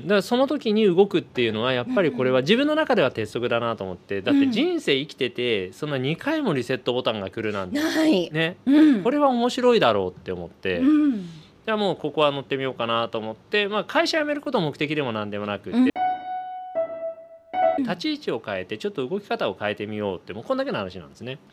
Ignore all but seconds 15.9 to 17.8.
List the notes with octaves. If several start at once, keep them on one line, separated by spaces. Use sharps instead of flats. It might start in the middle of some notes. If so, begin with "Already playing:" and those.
F#5
E5
F#5
E5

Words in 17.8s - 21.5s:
立ち位置を変えてちょっと動き方を変えてみようってもうこんだけの話なんですね。